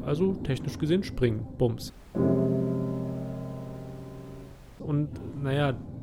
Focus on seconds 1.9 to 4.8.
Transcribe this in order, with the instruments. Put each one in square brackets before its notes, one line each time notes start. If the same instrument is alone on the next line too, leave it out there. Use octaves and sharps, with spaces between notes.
[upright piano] F#2 C3 F3 G#3